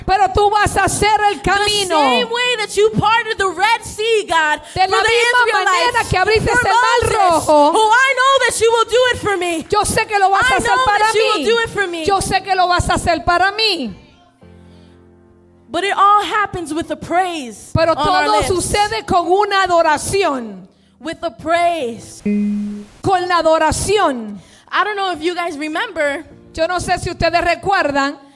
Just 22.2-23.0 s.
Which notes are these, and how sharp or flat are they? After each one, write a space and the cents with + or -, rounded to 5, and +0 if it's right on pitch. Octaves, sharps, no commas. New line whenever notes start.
G#3 -10